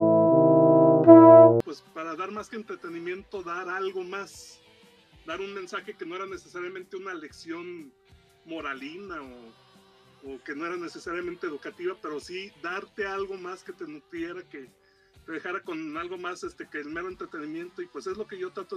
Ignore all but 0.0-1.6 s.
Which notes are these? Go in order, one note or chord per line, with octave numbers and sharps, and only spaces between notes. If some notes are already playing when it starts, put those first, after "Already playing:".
Already playing: A2 E3 E4
C3 D#3
A#2 E4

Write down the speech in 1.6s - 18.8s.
pues, para dar más que entretenimiento, dar algo más, dar un mensaje que no era necesariamente una lección moralina o, que no era necesariamente educativa, pero sí darte algo más que te nutriera, que te dejara con algo más este, que el mero entretenimiento y pues es lo que yo trato